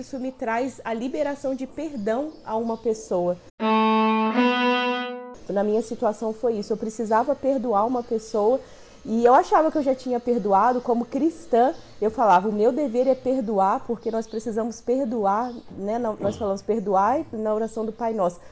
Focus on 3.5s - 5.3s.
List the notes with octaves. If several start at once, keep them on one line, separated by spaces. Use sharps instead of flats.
A3
B3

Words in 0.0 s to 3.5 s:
isso me traz a liberação de perdão a uma pessoa.